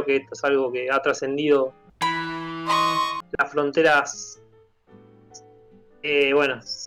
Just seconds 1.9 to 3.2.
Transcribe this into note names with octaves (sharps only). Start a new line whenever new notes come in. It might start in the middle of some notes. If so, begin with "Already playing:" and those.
E3 B5
D#5 C6 C#6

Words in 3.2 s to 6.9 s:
las fronteras. Eh, bueno,